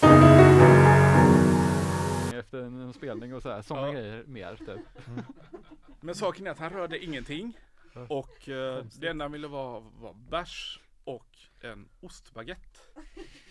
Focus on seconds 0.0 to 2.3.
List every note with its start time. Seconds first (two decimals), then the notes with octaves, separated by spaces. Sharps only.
0.03 F#1 E2 C#3 D#4
0.21 E4
0.39 F#4
0.58 F#1 F#2 E3
0.86 G#4
1.13 E2 D#3 F#3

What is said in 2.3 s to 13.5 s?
efter en, spelning och så här, sådana Ja. grejer mer typ. Men saken är att han rörde ingenting och eh, det enda han ville var, var bärs och en ostbaguette.